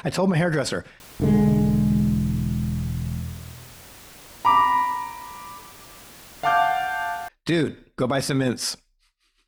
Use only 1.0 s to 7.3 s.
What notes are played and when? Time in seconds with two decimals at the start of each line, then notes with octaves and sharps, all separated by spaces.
1.20 E1 D3 G#3
4.45 A#5 B5 D6
6.43 F5 F#5 A5 D6 F6 G6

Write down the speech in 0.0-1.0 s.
I told my hairdresser,